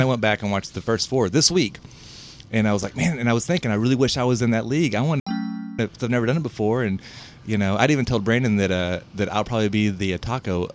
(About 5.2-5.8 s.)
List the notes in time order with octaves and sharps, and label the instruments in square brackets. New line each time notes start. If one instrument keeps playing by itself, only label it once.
[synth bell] F#3 A3 C#4 G5